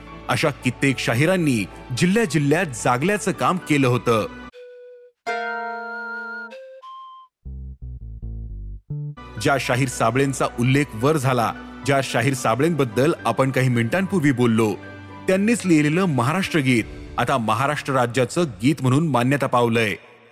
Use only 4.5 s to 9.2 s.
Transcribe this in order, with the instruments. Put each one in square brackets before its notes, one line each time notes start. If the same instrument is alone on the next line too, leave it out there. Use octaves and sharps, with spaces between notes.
[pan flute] B4
[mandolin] A3 A#4 F5 [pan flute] F6
[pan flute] C5
C6
[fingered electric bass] C2
B1
A1
A1
G1
D3